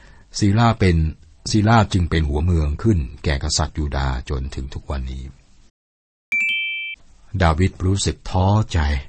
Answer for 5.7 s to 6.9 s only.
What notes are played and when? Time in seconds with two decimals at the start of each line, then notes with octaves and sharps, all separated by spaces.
6.32 D7
6.41 E7
6.49 G7